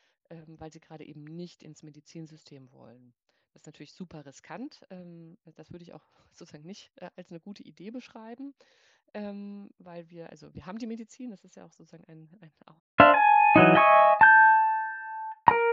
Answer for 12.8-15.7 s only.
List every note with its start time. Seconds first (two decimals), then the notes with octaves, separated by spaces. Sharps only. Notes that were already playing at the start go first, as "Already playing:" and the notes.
13.00 D4 C5 E5 F5
13.14 G#5 A5
13.56 E3 F#3 D#4
13.75 D#5 E5 G#5 C#6 D#6
14.21 A5 G6
15.48 A#4 A#5